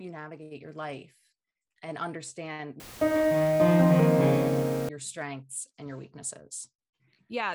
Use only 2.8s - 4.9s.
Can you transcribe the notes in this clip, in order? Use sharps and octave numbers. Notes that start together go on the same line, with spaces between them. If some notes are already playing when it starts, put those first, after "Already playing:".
D#4
D#3
F3 D#4
C4
D#3
A#3
C#3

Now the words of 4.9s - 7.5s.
your strengths and your weaknesses. Yeah,